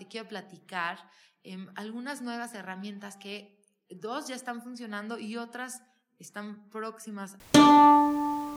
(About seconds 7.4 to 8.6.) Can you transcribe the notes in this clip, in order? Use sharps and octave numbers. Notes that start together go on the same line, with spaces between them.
D4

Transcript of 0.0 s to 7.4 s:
te quiero platicar eh, algunas nuevas herramientas que dos ya están funcionando y otras están próximas